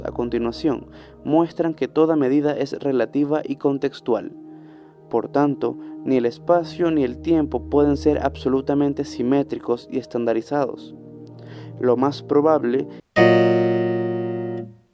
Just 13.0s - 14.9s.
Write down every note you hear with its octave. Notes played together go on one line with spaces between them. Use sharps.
A#2 F#3 D#5